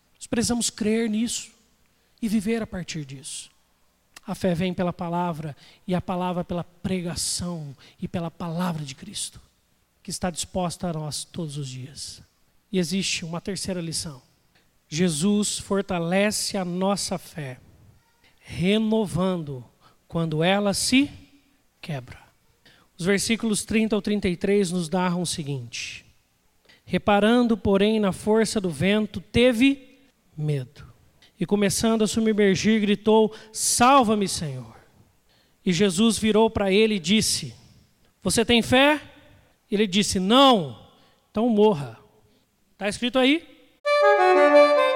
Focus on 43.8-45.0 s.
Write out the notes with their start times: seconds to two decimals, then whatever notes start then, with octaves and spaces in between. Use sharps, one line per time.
43.86 D5
44.02 G#4
44.18 F#4
44.35 D4
44.54 D5
44.77 C5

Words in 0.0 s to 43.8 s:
Nós precisamos crer nisso e viver a partir disso. A fé vem pela palavra e a palavra pela pregação e pela palavra de Cristo, que está disposta a nós todos os dias. E existe uma terceira lição. Jesus fortalece a nossa fé, renovando quando ela se quebra. Os versículos 30 ao 33 nos narram o seguinte: Reparando, porém, na força do vento, teve medo e começando a submergir, gritou: Salva-me, Senhor. E Jesus virou para ele e disse: Você tem fé? Ele disse: Não, então morra. Está escrito aí?